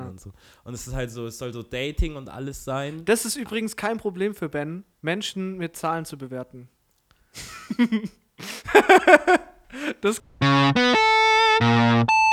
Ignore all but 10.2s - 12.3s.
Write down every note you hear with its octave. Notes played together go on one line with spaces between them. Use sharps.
C#3
B3
A4
A#2
A5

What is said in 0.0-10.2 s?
Ja. und so. Und es ist halt so, es soll so Dating und alles sein. Das ist übrigens kein Problem für Ben, Menschen mit Zahlen zu bewerten. das